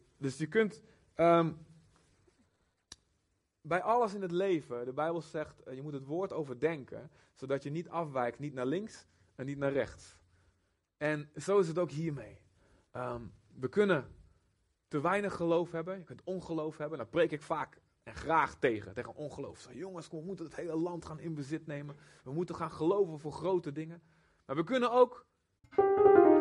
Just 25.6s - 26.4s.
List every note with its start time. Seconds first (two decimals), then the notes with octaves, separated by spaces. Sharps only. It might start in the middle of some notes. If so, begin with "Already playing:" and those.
25.78 G4
25.97 G#4
26.05 G4
26.15 F4
26.25 D#4